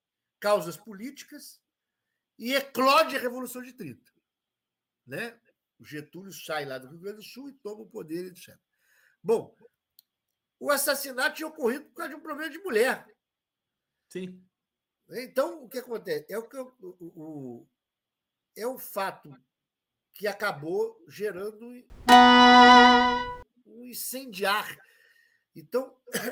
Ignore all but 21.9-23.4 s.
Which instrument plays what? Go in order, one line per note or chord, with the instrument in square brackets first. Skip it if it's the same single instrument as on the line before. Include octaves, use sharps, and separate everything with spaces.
[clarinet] B3 [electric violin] B4 B5 [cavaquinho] F#5 A#5